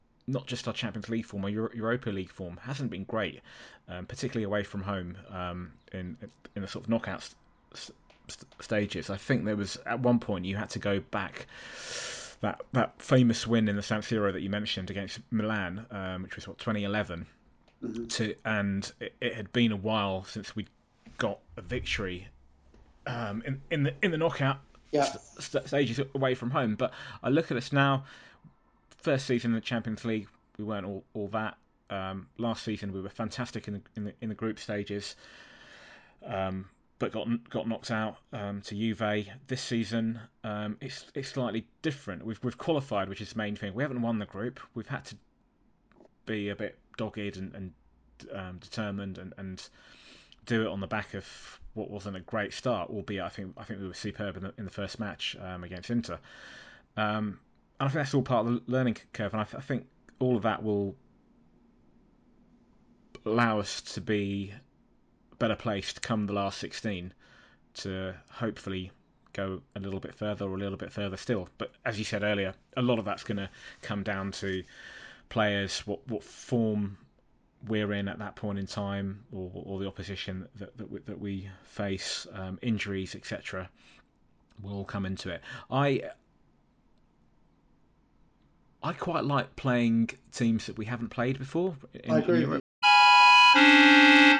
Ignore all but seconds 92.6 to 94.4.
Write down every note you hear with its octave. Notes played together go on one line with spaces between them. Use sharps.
G#5 B5 F6
C#4 D4 C5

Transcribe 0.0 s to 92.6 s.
not just our Champions League form, our Euro- Europa League form hasn't been great, um, particularly away from home um, in in the sort of knockout st- st- stages. I think there was at one point you had to go back. That that famous win in the San Siro that you mentioned against Milan, um, which was what 2011, to and it, it had been a while since we got a victory um, in in the in the knockout Yeah. st- stages away from home. But I look at us now. First season in the Champions League, we weren't all, all that. Um, last season, we were fantastic in the in the, in the group stages, um, but got got knocked out um, to Juve. This season, um, it's it's slightly different. We've we've qualified, which is the main thing. We haven't won the group. We've had to be a bit dogged and, and um, determined and, and do it on the back of what wasn't a great start, albeit I think I think we were superb in the, in the first match um, against Inter. Um, I think that's all part of the learning curve, and I, I think all of that will allow us to be better placed come the last 16 to hopefully go a little bit further or a little bit further still. But as you said earlier, a lot of that's going to come down to players, what what form we're in at that point in time, or, or the opposition that that we, that we face, um, injuries, etc. Will all come into it. I I quite like playing teams that we haven't played before in, I agree in with